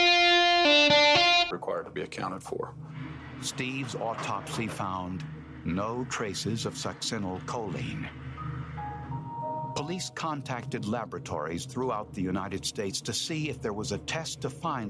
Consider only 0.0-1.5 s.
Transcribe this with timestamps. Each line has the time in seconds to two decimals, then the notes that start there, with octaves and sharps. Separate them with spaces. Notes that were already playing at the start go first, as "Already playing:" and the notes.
Already playing: F4
0.65 D4
0.90 D4
1.15 F4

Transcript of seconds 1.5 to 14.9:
required to be accounted for. Steve's autopsy found no traces of succinylcholine. Police contacted laboratories throughout the United States to see if there was a test to find